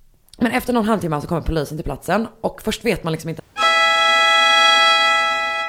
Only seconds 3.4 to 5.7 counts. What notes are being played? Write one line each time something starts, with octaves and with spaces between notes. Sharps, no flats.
E5 G#5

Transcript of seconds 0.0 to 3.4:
men efter någon halvtimme så kommer polisen till platsen och först vet man liksom inte